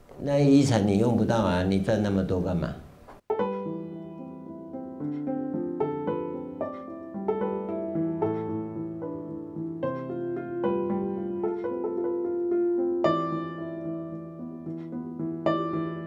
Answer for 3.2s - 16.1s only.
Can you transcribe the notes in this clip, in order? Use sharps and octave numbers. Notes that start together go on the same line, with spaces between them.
A4
G3 B4
E3
E4
C4
E4
C4
D3
C4
F3
D3 A4
F3 B4
C4
C4 D5
E4
G3
A4
G3 B4
E4
E3
A2 A4
A2
E3
D4 B4
E3
E3
C3 C5
F4
F4
G3 B4
G3
F4
F4 A4
B4
C4
A4
F4
B4
F4
F4
C4
E3 D5
E3
E4
E3
E3
B3
E3
B3
E3
E3 D5
E3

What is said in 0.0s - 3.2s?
那遗产你用不到啊，你赚那么多干嘛？